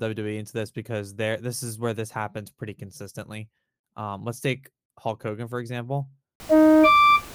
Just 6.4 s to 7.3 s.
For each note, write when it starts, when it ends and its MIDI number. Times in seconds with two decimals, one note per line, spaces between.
6.51 6.84 63
6.84 7.16 86